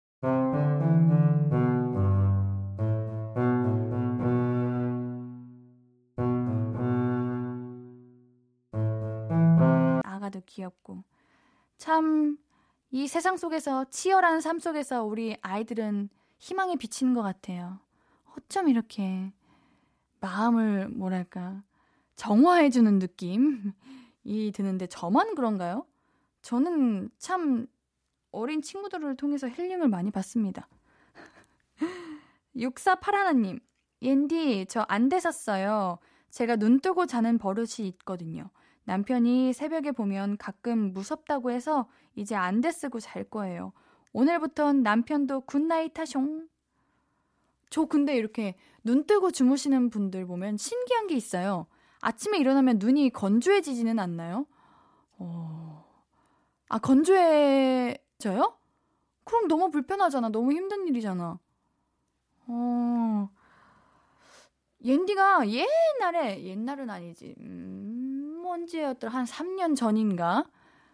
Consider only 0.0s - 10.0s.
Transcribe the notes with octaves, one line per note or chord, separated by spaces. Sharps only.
C3
D3
E3
D3
B2
G2
A2
A2
B2
A2
B2
B2
B2
A2
B2
A2
A2
E3
C3